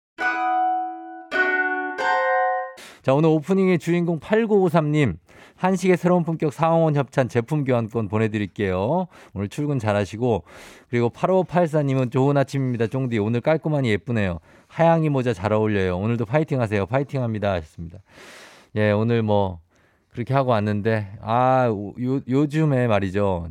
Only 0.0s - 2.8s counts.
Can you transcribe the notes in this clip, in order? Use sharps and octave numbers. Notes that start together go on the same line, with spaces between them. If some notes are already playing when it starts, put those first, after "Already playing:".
E4 F#5 D#6
D4 D#4 F#4
C5 F#5 A5 A#5